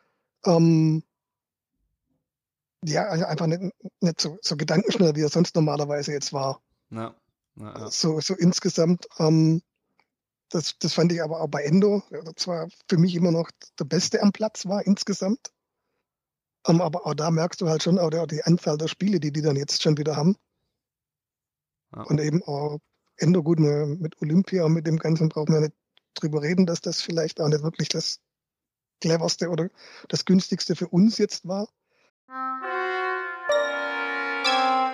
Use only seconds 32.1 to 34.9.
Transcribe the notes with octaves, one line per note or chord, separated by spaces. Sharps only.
C4
F4 F#4 C5
B3 C#4 A#4 D5 A#6
C4 D6 E6 G#6